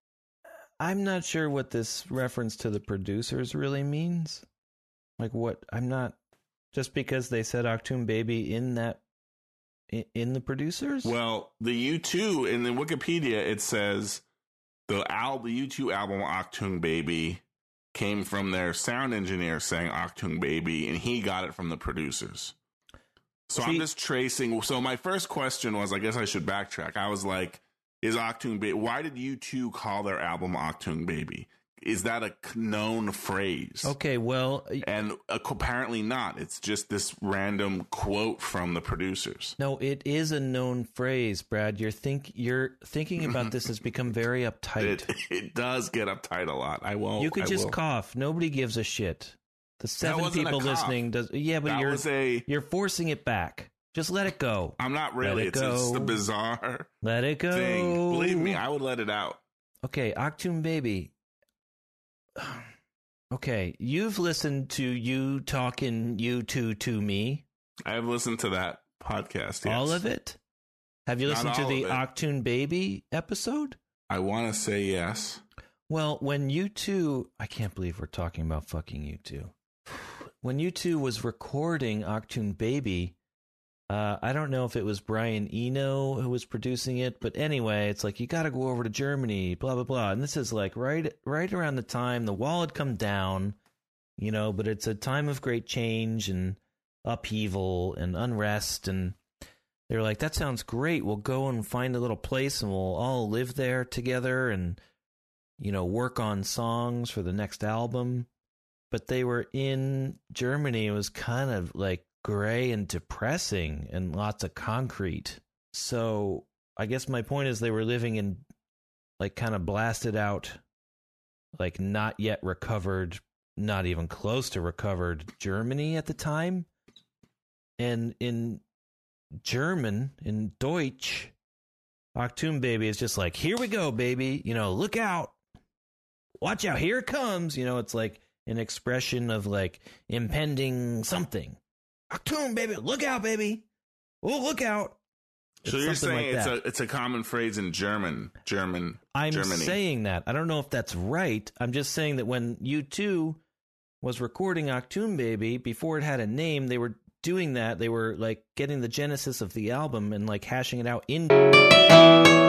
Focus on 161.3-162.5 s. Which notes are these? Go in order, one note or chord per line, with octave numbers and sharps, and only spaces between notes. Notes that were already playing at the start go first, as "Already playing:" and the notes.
Already playing: C#3 F#3 C#4 E4
D5
E5
E3 B3 E4 E5
C#5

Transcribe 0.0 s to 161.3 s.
I'm not sure what this reference to the producers really means. Like, what? I'm not just because they said Octoon Baby in that in, the producers. Well, the U two in the Wikipedia it says the al the U two album Achtung Baby came from their sound engineer saying Achtung Baby, and he got it from the producers. So I'm just tracing. So my first question was, I guess I should backtrack. I was like, "Is Achtung Baby? Why did U2 call their album Achtung Baby? Is that a known phrase?" okay, well, And apparently not. It's just this random quote from the producers. no, it is a known phrase, Brad. You're think you're thinking about this has become very uptight. It it does get uptight a lot. I won't. you could I just will. cough. Nobody gives a shit. The seven people listening does. Yeah, but That you're a. you're forcing it back. Just let it go. I'm not really. It It's just go. a bizarre Let it go. thing. Believe me, I would let it out. Okay, Octoon Baby. Okay, you've listened to you talking you two to me. I have listened to that podcast. Yes. All of it? Have you listened to the. Octoon Baby episode? I want to say yes. Well, when you two, I can't believe we're talking about fucking you two. When you two was recording Octoon Baby, uh, I don't know if it was Brian Eno who was producing it, but anyway, it's like you got to go over to Germany, blah blah blah. And this is like right right around the time the wall had come down. you know, but it's a time of great change and upheaval and unrest. And they're like, that sounds great. We'll go and find a little place and we'll all live there together and, you know, work on songs for the next album. But they were in Germany. It was kind of like gray and depressing and lots of concrete. So I guess my point is they were living in like kind of blasted out, like not yet recovered, not even close to recovered Germany at the time. And in German, in Deutsch, Achtung Baby is just like, here we go, baby. You know, look out. Watch out. Here it comes. You know, it's like an expression of like impending something. Achtung Baby. Look out, baby. Oh, look out. So It's you're saying like it's a it's a common phrase in German, German, I'm Germany. saying that. I don't know if that's right. I'm just saying that when U2 was recording Achtung Baby, before it had a name, they were doing that. They were like getting the genesis of the album and like hashing it out in